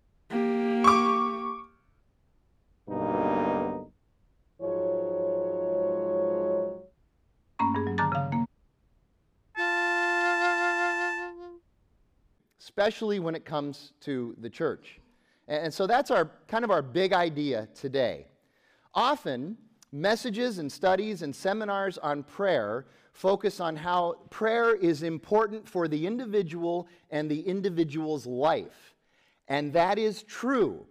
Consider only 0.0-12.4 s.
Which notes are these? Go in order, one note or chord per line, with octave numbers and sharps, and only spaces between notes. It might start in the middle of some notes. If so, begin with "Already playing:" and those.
A#3 G4
C#6 D6
B1 G2 B2 D3 A#3 D#4
G#2 F3 F#3 G#3 C#5
G2 A3 A#3 C#4 A#5 C#6
G2 G#4
F#3
D3 D#3 A5 A#5 D6 A6
C#3 F5
A#3
F4 A5